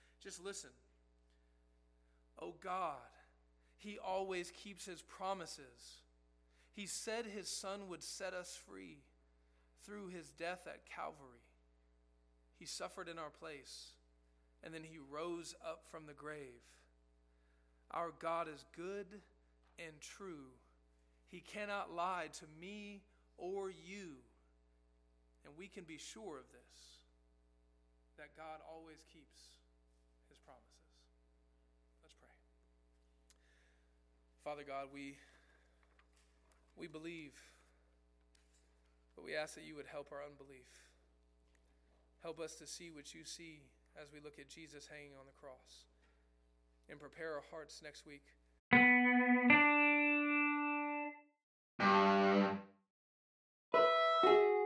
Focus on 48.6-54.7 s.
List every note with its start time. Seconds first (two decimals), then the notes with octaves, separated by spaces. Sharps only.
48.73 B3
49.50 D4
51.80 G2
53.74 B4 E5
54.23 F#4 G#4